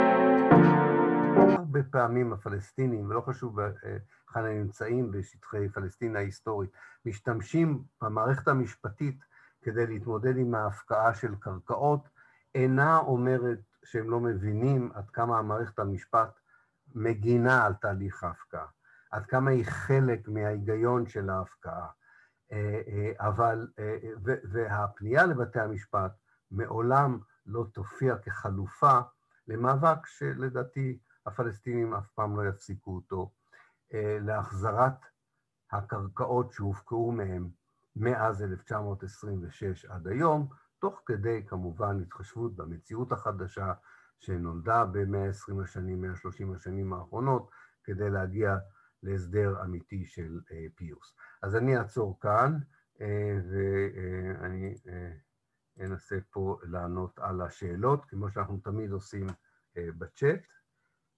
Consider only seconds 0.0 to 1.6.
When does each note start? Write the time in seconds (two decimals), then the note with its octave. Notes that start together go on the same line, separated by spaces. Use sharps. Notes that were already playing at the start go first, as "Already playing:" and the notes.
Already playing: F#3 A3 C4
0.51 D3 F3 A#3
1.36 G3 A#3 D4 F#4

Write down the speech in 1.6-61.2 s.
הרבה פעמים הפלסטינים, ולא חשוב היכן הם נמצאים בשטחי פלסטין ההיסטורית, משתמשים במערכת המשפטית כדי להתמודד עם ההפקעה של קרקעות, אינה אומרת שהם לא מבינים עד כמה המערכת המשפט מגינה על תהליך ההפקעה, עד כמה היא חלק מההיגיון של ההפקעה. אה, אה, אבל, אה, והפנייה לבתי המשפט מעולם לא תופיע כחלופה למאבק שלדעתי הפלסטינים אף פעם לא יפסיקו אותו, להחזרת הקרקעות שהופקעו מהם מאז 1926 עד היום, תוך כדי כמובן התחשבות במציאות החדשה שנולדה ב-120 השנים, 130 השנים האחרונות, כדי להגיע להסדר אמיתי של אה, פיוס. אז אני אעצור כאן, אה, ואני אה, אנסה פה לענות על השאלות, כמו שאנחנו תמיד עושים בצ'אט,